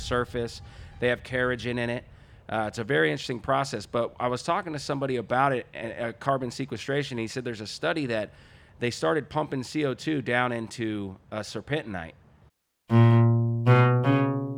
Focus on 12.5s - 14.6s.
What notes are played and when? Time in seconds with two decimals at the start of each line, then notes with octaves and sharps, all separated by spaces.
12.90 A#2
13.67 B2
14.04 C#3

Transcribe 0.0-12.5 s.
surface. They have kerogen in it. Uh, it's a very interesting process. But I was talking to somebody about it, uh, carbon sequestration. He said there's a study that they started pumping CO2 down into a serpentinite